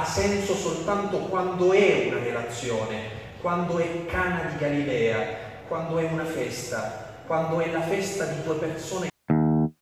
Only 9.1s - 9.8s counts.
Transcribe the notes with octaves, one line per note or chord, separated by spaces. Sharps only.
D#2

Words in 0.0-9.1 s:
senso soltanto quando è una relazione, quando è Cana di Galilea, quando è una festa, quando è la festa di due persone